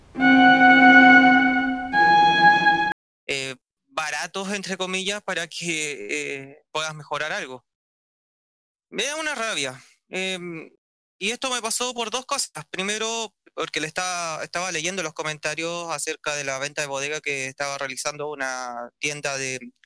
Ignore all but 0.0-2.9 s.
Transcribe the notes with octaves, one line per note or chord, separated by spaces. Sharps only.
C4 F#5
G#5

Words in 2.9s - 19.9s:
eh, baratos, entre comillas, para que eh, puedas mejorar algo. Me da una rabia. Em, y esto me pasó por dos cosas. Primero, porque le estaba, estaba leyendo los comentarios acerca de la venta de bodega que estaba realizando una tienda de,